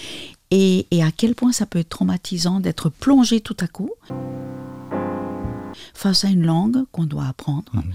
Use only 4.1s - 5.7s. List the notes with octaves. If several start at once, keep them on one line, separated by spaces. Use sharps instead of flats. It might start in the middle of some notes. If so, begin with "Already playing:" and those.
Already playing: G2 C3 F3 C4
G2 F3 G#3 C4
A#2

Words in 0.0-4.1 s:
Et, et à quel point ça peut être traumatisant d'être plongé tout à coup